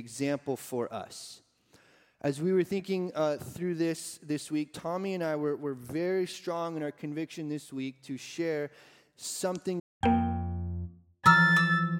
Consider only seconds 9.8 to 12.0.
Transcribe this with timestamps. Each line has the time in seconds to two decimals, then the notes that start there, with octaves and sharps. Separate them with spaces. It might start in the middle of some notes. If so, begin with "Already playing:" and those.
10.03 F2 A#3 G5
11.26 E3 F3 A#5 E6 F6 A6
11.56 E6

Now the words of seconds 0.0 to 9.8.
example for us. As we were thinking uh, through this this week, Tommy and I were, were very strong in our conviction this week to share something